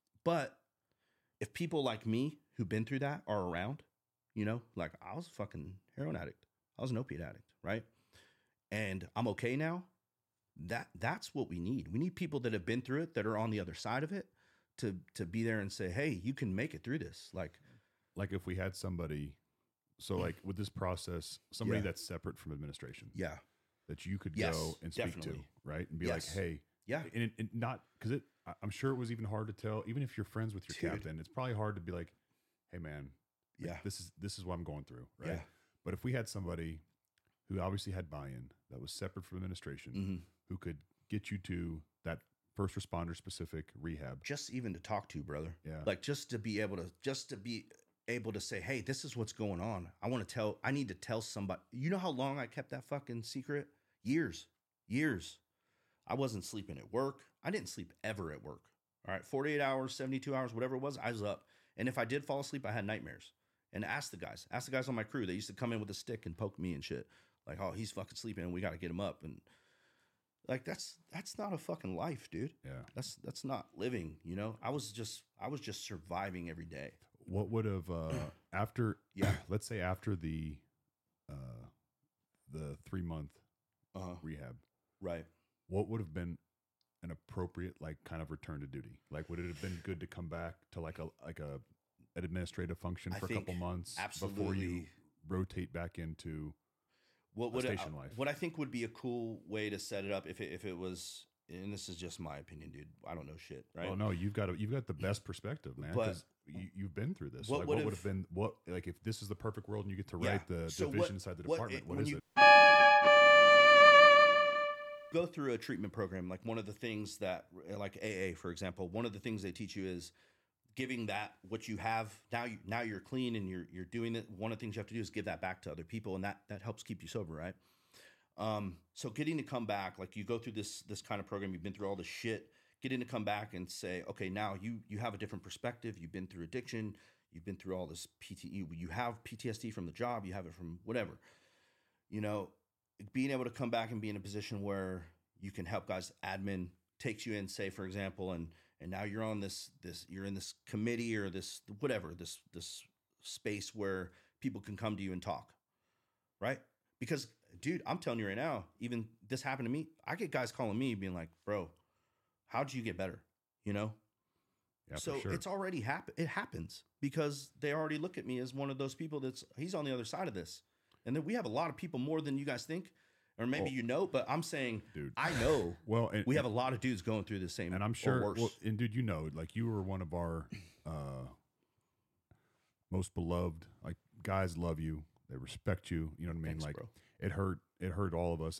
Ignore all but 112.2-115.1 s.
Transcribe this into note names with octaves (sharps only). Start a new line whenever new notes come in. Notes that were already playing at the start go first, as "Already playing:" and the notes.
D5 G#5
D5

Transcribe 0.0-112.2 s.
But if people like me who've been through that are around, you know, like I was a fucking heroin addict. I was an opiate addict, right? And I'm okay now. That that's what we need. We need people that have been through it, that are on the other side of it, to to be there and say, "Hey, you can make it through this." Like, like if we had somebody so like with this process somebody Yeah. that's separate from administration yeah, that you could Yes, go and speak definitely. to right and be Yes. like hey Yeah. and, and not because it i'm sure it was even hard to tell even if you're friends with your Dude. captain it's probably hard to be like hey man like, Yeah. this is this is what i'm going through right Yeah. but if we had somebody who obviously had buy-in that was separate from administration Mm-hmm. who could get you to that first responder specific rehab just even to talk to, you, brother. Yeah. Like just to be able to just to be able to say, "Hey, this is what's going on. I want to tell. I need to tell somebody." You know how long I kept that fucking secret? Years, years. I wasn't sleeping at work. I didn't sleep ever at work. All right, forty-eight hours, seventy-two hours, whatever it was, I was up. And if I did fall asleep, I had nightmares. And ask the guys, ask the guys on my crew. They used to come in with a stick and poke me and shit. Like, oh, he's fucking sleeping, and we got to get him up. And like, that's that's not a fucking life, dude yeah that's that's not living you know i was just i was just surviving every day what would have uh after Yeah. let's say after the uh the three month uh-huh rehab right what would have been an appropriate like kind of return to duty like would it have been good to come back to like a like a an administrative function I for a couple months before you rotate back into what would station life. what i think would be a cool way to set it up if it, if it was and this is just my opinion dude. I don't know shit right? Oh no you've got a, you've got the best perspective man because you, you've been through this. What like would what would have- have been what like if this is the perfect world and you get to Yeah. write the So division what- inside the what- department what when you it?